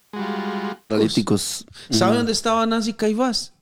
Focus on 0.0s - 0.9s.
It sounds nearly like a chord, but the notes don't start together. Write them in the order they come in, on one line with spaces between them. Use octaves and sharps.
G#3 F#4 G3 F4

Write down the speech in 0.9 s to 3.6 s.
paralíticos. ¿Sabe dónde estaba Nancy Caifás?